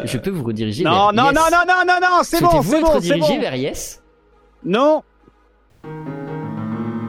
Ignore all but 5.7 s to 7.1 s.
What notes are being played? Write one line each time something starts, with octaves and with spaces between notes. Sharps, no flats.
D#3
C#3
D#3
A2
A2
A#2